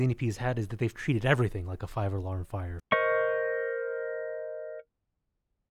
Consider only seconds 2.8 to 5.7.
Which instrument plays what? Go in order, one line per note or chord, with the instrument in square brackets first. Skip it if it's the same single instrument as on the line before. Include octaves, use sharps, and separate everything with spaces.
[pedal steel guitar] A#4 C5 D#5 C#6